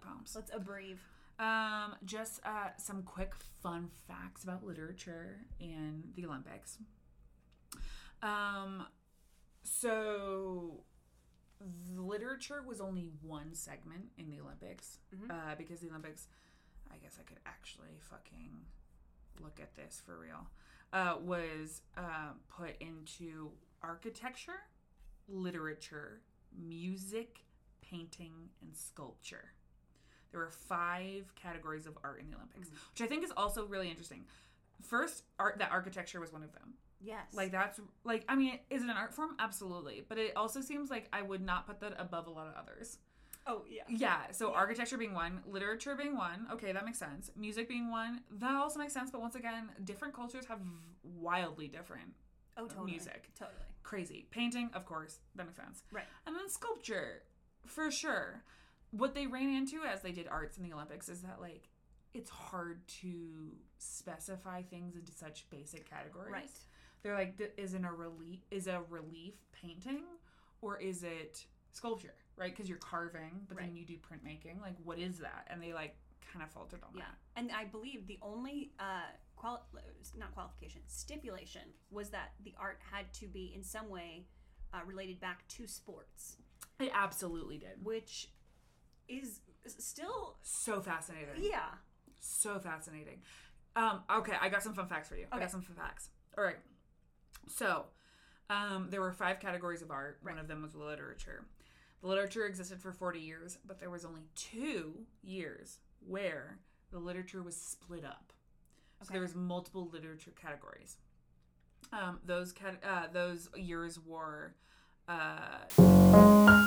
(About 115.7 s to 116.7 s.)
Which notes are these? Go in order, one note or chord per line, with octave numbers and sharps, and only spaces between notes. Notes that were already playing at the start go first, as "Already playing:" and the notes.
F#1
G#3
F6